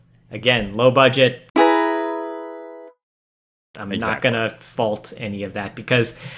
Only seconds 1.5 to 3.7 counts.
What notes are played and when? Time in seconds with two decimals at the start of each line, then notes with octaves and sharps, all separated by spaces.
1.56 E4 G#4 B4 A#5